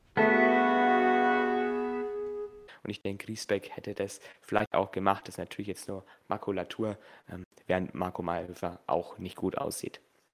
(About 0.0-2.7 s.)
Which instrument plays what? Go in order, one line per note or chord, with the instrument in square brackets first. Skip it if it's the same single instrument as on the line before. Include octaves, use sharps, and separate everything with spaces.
[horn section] G2 F#4 [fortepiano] A3 [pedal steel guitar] B3 E5 [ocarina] G#4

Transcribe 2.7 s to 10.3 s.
Und ich denke, Griesbeck hätte das vielleicht auch gemacht. Das ist natürlich jetzt nur Makulatur, ähm, während Marco Mayhöfer auch nicht gut aussieht.